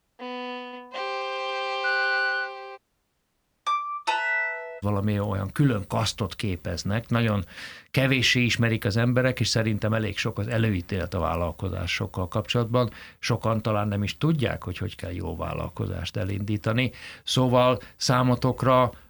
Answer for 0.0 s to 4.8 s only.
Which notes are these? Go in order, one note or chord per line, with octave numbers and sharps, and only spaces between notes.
B3
G4 C5
F#6
D6
B4 E5 A5 A#5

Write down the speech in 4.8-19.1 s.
valami olyan külön kasztot képeznek, nagyon kevéssé ismerik az emberek, és szerintem elég sok az előítélet a vállalkozásokkal kapcsolatban. Sokan talán nem is tudják, hogy hogy kell jó vállalkozást elindítani. Szóval számotokra